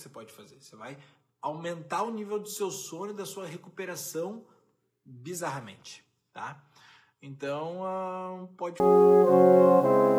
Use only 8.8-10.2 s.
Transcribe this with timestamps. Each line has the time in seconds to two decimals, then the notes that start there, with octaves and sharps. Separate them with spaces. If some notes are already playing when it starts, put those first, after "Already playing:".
Already playing: F#3 C#4 G#4
9.24 C#3 F#3 C#4 F#4 C5
9.80 C#3 G#3 C4 E4 C5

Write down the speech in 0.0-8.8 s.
você pode fazer. Você vai aumentar o nível do seu sono e da sua recuperação bizarramente, tá? Então, uh, pode